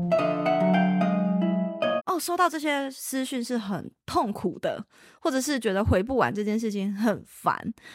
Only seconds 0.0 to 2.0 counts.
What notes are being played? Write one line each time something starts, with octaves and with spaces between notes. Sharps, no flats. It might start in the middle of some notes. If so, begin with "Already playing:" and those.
Already playing: F3
E5
D3 D#5 F5
E5 F#5
F#3
F5 G5
G#3 D#5 F5
E4
A#2 C#5 D#5